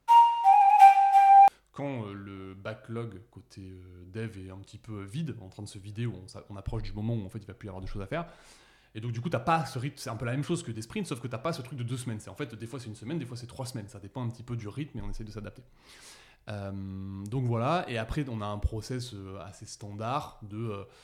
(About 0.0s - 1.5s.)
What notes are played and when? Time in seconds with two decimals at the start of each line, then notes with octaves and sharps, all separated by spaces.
0.09 A#5
0.44 G5
0.53 G#5
0.62 G5
0.70 G#5
0.79 G5
1.13 G5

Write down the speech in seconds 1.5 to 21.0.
quand euh, le backlog côté dev est un petit peu vide, en train de se vider, où on approche du moment où en fait il va plus y avoir de choses à faire. Et donc du coup, t'as pas ce rythme, c'est un peu la même chose que des sprints, sauf que t'as pas ce truc de deux semaines. C'est en fait des fois c'est une semaine, des fois c'est trois semaines. Ça dépend un petit peu du rythme et on essaie de s'adapter. Euh, donc voilà, et après on a un process euh, assez standard de